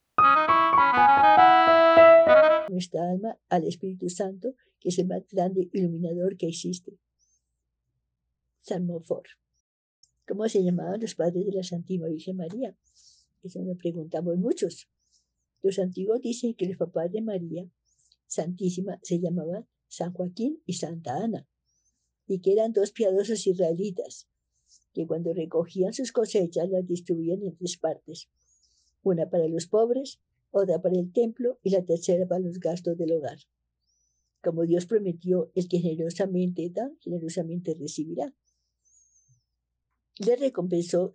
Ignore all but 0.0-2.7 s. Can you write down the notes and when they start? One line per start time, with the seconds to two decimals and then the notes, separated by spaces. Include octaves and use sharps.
0.18 C#4 D#6
0.36 D#4
0.48 E4 C#6
0.73 C#6
0.78 C#4 B5
0.93 B3 G#5
1.08 C#4
1.17 G#5
1.23 D#4
1.37 E4 F#5
1.67 E5
1.97 E5
2.27 B3 D#5
2.35 C#4
2.42 D#4
2.49 E4